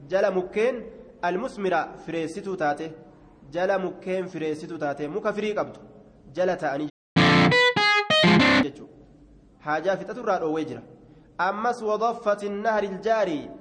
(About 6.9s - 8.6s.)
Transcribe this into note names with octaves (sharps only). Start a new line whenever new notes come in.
F2 D3
B4
G#4
D#5
F3 G#3
C4 D4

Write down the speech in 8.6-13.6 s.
jechuudha haajaa fixaturraa dhoowwee jira ammas wadaffati nahri aljaarii